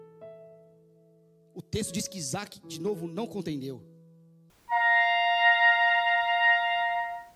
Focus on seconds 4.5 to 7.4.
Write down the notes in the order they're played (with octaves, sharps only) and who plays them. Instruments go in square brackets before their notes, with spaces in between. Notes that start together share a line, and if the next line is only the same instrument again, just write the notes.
[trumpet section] F5 A#5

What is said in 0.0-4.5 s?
O texto diz que Isaac de novo não contendeu.